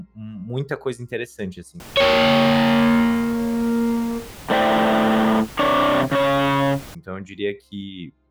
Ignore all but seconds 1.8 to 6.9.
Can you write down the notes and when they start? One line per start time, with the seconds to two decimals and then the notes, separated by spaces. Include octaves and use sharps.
1.97 A#3 C#5
4.50 A2 A3 C5 D5 E5 G5
5.59 C3 D4 C#5 D5
6.12 C#3 C#5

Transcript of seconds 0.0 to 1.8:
muita coisa interessante, assim.